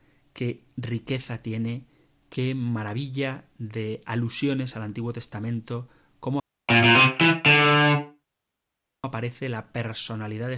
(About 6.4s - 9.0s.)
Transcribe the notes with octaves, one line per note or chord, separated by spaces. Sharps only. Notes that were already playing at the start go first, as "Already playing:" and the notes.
A#2
A#2
C3
E3
D3